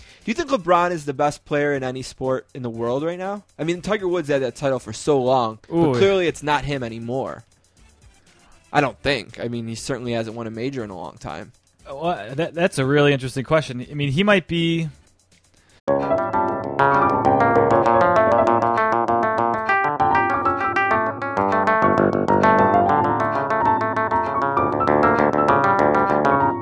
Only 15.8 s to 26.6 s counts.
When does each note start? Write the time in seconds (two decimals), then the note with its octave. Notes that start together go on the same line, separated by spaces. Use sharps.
15.88 C#2 C#5
16.03 G3
16.10 E5
16.18 G3
16.33 G3 A5
16.48 C#2
16.64 C#2
16.79 C#3 A#5
16.91 C#6
16.94 G3
17.02 D6
17.10 C#2 A5
17.25 C#2 G5
17.40 A#3 F5
17.56 C#2 A#4
17.71 A#2 C#5
17.82 C#5
17.86 A#2
17.94 C#5
18.01 F3 F5
18.16 A3 E5
18.27 A#2 D5
18.38 E5
18.47 A#2
18.62 A#2
18.78 A3
18.92 A#2
19.08 A#2 F5
19.23 A3
19.38 A#2
19.54 A3
19.69 G4
19.84 D3
20.00 D3 G5
20.11 A#5
20.15 G4
20.30 C#4 D6
20.45 C#4 E6
20.61 G4 E6
20.76 G4
20.91 A3 D6
21.06 C#4
21.22 C#4
21.37 G2
21.52 A3
21.67 A3
21.82 G1 C#6
21.98 G1
22.13 G1
22.28 G1 A#5
22.43 A3 A5
22.59 G2 A5
22.74 G1 F5
22.86 G5
22.89 D3
22.97 A5
23.04 D3 A#5
23.20 A3
23.35 C#3
23.50 A3
23.60 A#5
23.65 A3 A5
23.81 A3
23.97 A3
24.11 A3 A#5
24.26 C#3
24.34 C#6
24.42 C#3
24.57 D2 D6
24.72 D2
24.80 E6
24.88 D2
25.03 A#3 E6
25.19 D2
25.33 D2 E6
25.48 C#3 D6
25.64 G3
25.79 D2
25.95 G3
26.10 D2
26.25 C#3
26.30 C#6
26.40 A#5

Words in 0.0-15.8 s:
Do you think LeBron is the best player in any sport in the world right now? I mean, Tiger Woods had that title for so long, Ooh. but clearly it's not him anymore. I don't think. I mean, he certainly hasn't won a major in a long time. Oh, well, that, that's a really interesting question. I mean, he might be